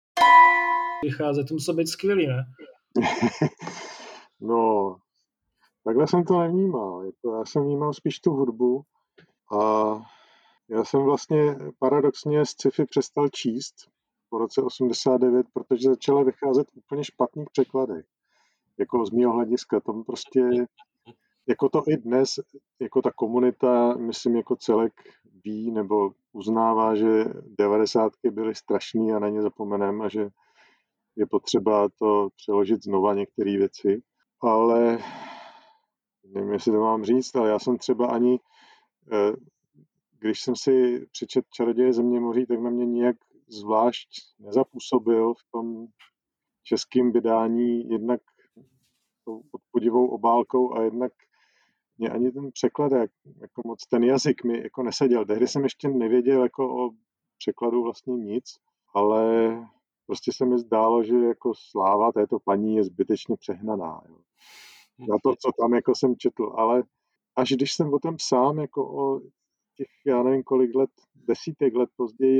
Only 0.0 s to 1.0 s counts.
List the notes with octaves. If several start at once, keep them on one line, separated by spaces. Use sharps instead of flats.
F4 B5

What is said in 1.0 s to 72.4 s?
vycházet, to muselo být skvělý, ne? no, takhle jsem to nevnímal. Jako já jsem vnímal spíš tu hudbu a já jsem vlastně paradoxně z sci-fi přestal číst po roce 89, protože začaly vycházet úplně špatných překladech. Jako z mého hlediska, to prostě jako to i dnes, jako ta komunita, myslím, jako celek ví nebo uznává, že devadesátky byly strašný a na ně zapomeneme a že je potřeba to přeložit znova některé věci. Ale nevím, jestli to mám říct, ale já jsem třeba ani, eh, když jsem si přečet Čaroděje země moří, tak na mě nijak zvlášť nezapůsobil v tom českém vydání jednak tou podivou obálkou a jednak mě ani ten překlad, jak, jako moc ten jazyk mi jako neseděl. Tehdy jsem ještě nevěděl jako o překladu vlastně nic, ale prostě se mi zdálo, že jako sláva této paní je zbytečně přehnaná. Jo. Na to, co tam jako jsem četl, ale až když jsem o tom sám jako o těch, já nevím kolik let, desítek let později